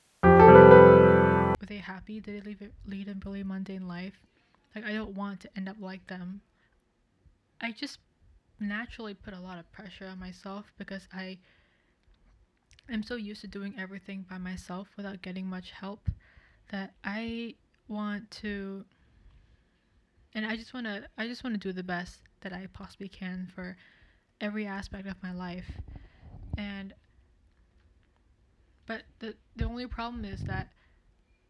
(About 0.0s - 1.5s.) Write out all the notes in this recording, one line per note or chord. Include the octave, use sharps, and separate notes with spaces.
F2 G4
A4
C3 G3
B4
B4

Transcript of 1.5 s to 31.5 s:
were they happy? Did they lead, lead a really mundane life? Like I don't want to end up like them. I just naturally put a lot of pressure on myself because I am so used to doing everything by myself without getting much help that I want to and I just want to I just want to do the best that I possibly can for every aspect of my life. And but the the only problem is that